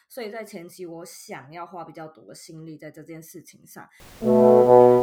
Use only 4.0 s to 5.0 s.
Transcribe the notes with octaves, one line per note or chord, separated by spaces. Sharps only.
B2 A3
B2